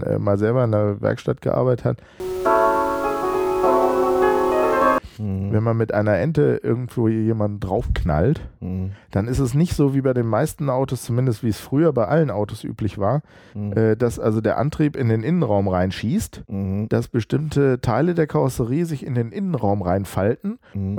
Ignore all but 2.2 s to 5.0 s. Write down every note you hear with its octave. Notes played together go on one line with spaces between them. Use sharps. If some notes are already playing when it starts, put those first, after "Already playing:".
Already playing: F#3
A3 C#4 E4
G#4
F#4
G#4
F#3 A3 C4 E4 F#4
F#4
F#4
G#4
D#5
A4
C5
C4 D#4 C#5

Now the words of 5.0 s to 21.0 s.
Mhm. Wenn man mit einer Ente irgendwo jemanden draufknallt, mhm. dann ist es nicht so wie bei den meisten Autos, zumindest wie es früher bei allen Autos üblich war, mhm. äh, dass also der Antrieb in den Innenraum reinschießt, mhm. dass bestimmte Teile der Karosserie sich in den Innenraum reinfalten mhm.